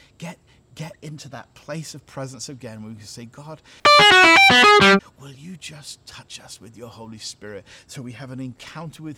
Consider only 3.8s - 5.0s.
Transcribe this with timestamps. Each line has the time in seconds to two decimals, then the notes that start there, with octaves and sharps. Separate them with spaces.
3.86 D5
3.99 G#4
4.12 F#4
4.24 E4
4.37 G5
4.51 B3
4.64 G#4
4.81 G3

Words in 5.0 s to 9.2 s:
will you just touch us with your Holy Spirit so we have an encounter with